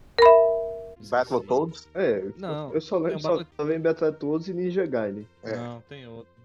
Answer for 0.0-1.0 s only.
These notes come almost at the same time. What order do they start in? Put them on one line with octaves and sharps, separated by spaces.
A#4 B5 E5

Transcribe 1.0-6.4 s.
Battletoads? É, não. Eu só lembro, só Battle... Battletoads e Ninja Gaiden. É. Não, tem outro.